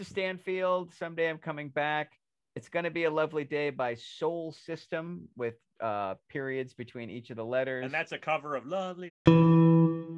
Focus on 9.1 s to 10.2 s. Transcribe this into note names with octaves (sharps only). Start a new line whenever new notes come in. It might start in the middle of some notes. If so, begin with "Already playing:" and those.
E3